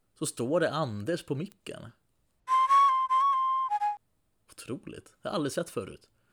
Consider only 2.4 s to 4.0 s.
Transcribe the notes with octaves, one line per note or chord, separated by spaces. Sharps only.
C6
C#6
C6
C6
C#6
C6
G#5
G#5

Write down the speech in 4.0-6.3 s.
Otroligt, jag har aldrig sett förut.